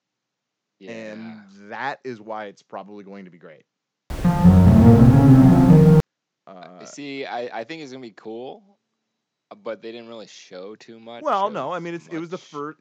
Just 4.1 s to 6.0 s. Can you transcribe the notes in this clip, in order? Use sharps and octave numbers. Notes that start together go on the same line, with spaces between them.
F3
F#2 F#3
C2 A2 C3 A3
A#2 A#3
C3 C4
C#3 C#4
C3 C4
F#3
F3
D#3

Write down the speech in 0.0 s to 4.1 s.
yeah. and that is why it's probably going to be great.